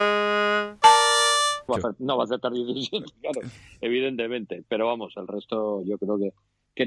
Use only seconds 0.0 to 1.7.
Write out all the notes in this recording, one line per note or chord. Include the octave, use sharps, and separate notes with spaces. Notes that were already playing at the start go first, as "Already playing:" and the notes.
G#3
A#4 D5 A5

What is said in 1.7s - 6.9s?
va a no va a aceptar 17, claro, evidentemente. Pero vamos, el resto yo creo que, que